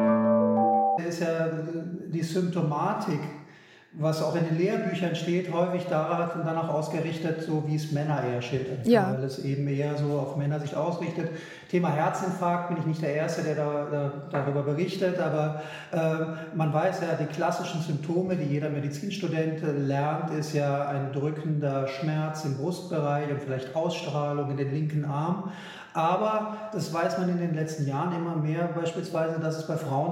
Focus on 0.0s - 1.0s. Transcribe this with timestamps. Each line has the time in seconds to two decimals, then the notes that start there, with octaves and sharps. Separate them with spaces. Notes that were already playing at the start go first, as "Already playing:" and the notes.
Already playing: A2 D5
0.08 D6
0.24 D5
0.41 B4
0.57 G5
0.73 G5